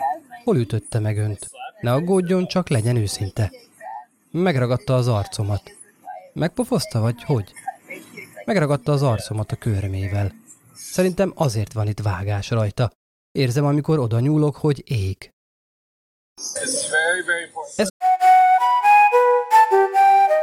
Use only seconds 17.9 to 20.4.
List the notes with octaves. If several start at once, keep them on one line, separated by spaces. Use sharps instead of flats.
F#5
F#5
B5
G#5
B4
A5
G4
G5
D#5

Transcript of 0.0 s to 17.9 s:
Hol ütötte meg önt? Ne aggódjon, csak legyen őszinte. Megragadta az arcomat. Megpofozta, vagy hogy? Megragadta az arcomat a körmével. Szerintem azért van itt vágás rajta. Érzem, amikor oda nyúlok, hogy ég. Ez